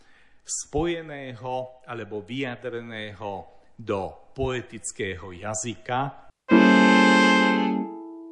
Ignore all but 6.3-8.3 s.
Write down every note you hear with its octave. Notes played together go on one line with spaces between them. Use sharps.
G3 A3 A#3 C#4 E4 G#4 C5